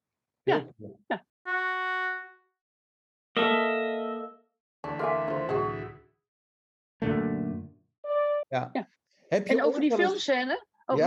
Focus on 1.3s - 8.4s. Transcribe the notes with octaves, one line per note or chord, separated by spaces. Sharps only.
F#4
A#3 A4 D#5 E5
D2 E3 D4
A3 A#4 E5 F5 G#5 C6 D6
D3 F4 C5
C2 A2 F#3 E4 F#4 G#4
F#2 A#2 D3 A3
D5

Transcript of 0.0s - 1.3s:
Ja. ja.